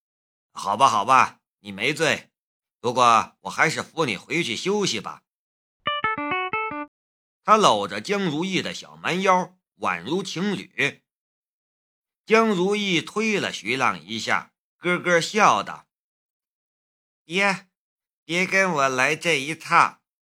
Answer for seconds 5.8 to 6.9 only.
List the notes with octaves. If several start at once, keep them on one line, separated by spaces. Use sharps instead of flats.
D5
A4
D4
F#4
A4
D4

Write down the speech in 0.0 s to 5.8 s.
：“好吧，好吧，你没醉，不过我还是扶你回去休息吧。”